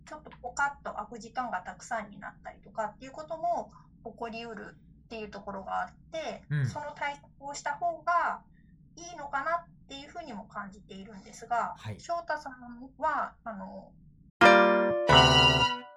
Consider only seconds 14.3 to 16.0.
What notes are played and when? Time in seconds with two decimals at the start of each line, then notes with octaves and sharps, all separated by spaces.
14.41 G3 A#3 F4 D5
15.09 D2 C3 B3 B5 F6